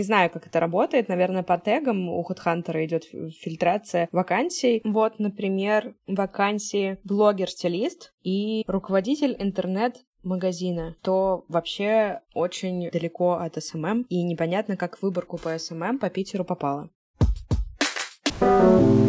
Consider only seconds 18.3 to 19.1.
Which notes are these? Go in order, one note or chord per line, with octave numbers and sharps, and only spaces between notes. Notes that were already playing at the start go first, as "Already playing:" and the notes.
G3 B3
F#3 A3
A2 C3